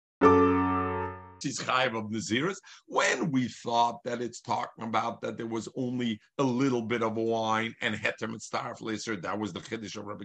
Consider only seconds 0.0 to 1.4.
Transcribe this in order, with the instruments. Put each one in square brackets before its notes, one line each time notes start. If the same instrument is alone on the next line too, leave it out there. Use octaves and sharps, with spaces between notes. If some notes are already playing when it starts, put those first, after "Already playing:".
[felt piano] F#2 A4 D6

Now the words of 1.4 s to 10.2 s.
he's chayiv of naziris. When we thought that it's talking about that there was only a little bit of wine and heter mitzarf laser, that was the chiddush of Rabbi